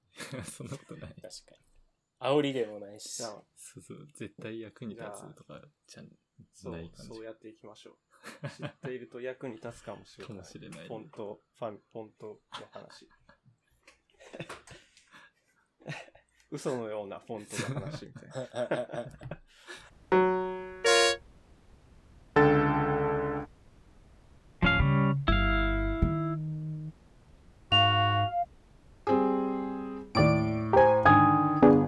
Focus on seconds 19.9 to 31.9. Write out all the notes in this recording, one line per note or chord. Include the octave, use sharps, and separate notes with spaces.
F#3
F4 A#4 C#5
C#2 D3 A4 G5 A6
D1 F3 C#4 F5
C#3 G3 C#4
G1 E4 F5
D#3
G#2 F#4 F5 F7
G3 C4 G#4
D#2 A2 D5 D7
G4 C5 G#5 A#5
G#2 D3 D#3 G#5 D#6 G#6
G1 B3 D4 G#4